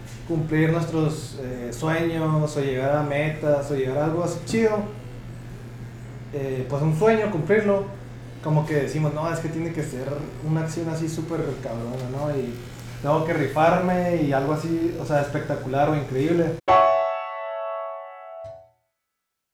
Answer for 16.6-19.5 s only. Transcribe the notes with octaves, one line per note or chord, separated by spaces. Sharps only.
C#5 E5 F#5 G#5 A5 C#6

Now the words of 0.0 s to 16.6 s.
cumplir nuestros eh, sueños o llegar a metas o llegar a algo así chido, eh, pues un sueño, cumplirlo, como que decimos, no, es que tiene que ser una acción así súper cabrona, ¿no? Y tengo que rifarme y algo así, o sea, espectacular o increíble.